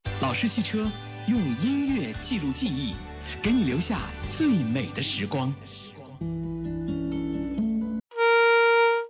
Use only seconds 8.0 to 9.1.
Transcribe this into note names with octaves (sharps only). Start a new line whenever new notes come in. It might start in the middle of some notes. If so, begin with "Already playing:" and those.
A#4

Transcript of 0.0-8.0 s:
老式汽车用音乐记录记忆。给你留下最美的时光。